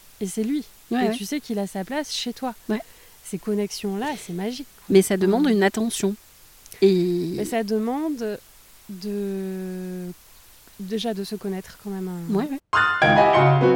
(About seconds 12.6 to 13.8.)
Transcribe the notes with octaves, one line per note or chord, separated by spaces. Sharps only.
C6 D#6 F6 F#6 A6
C#2 D#3 D#4 G5 G#6 D7
E4 G4 D#5 F#5 G#5 B5
C#3 F#4 D#5 C6 C#7 G7
F#3 B3 C4 F#4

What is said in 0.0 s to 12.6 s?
Et c'est lui. Ouais, et ouais. tu sais qu'il a sa place chez toi. Ces connexions-là, c'est magique. Mais ça demande une attention. Et Mais ça demande de déjà de se connaître quand même un, Ouais, ouais.